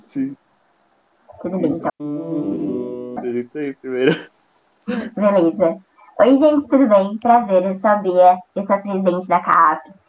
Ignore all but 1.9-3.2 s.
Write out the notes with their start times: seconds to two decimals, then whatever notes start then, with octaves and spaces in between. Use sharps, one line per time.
2.00 D3
2.17 E3
2.33 D3
2.42 G2
2.51 E2
2.58 G2
2.67 B2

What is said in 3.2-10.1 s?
apresenta aí primeiro. Beleza. Oi, gente, tudo bem? Prazer, eu sou a Bia, eu sou a presidente da CAP.